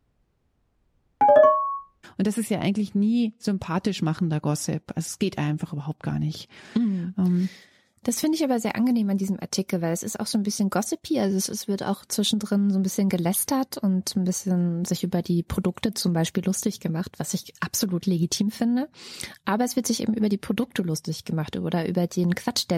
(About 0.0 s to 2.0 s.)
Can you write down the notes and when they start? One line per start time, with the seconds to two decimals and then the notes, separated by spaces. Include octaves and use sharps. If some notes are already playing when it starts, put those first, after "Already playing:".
1.21 G#5
1.28 D5
1.36 D#5
1.43 C#6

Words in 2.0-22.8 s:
Und das ist ja eigentlich nie sympathisch machender Gossip. Also es geht einfach überhaupt gar nicht. Mhm. Ähm, das finde ich aber sehr angenehm an diesem Artikel, weil es ist auch so ein bisschen gossipy, also es, es wird auch zwischendrin so ein bisschen gelästert und ein bisschen sich über die Produkte zum Beispiel lustig gemacht, was ich absolut legitim finde. Aber es wird sich eben über die Produkte lustig gemacht oder über den Quatsch, der